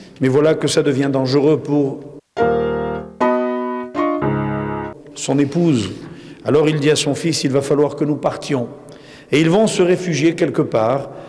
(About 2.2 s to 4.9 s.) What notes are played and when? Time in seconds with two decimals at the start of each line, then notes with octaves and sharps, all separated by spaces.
2.37 D#1 A#3 A#4 F5
3.20 B3 F#4 D#5 A5 B5
3.95 D4 F4 D#5 C#6
4.22 C#2 G#2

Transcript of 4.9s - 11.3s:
son épouse. Alors il dit à son fils, il va falloir que nous partions. Et ils vont se réfugier quelque part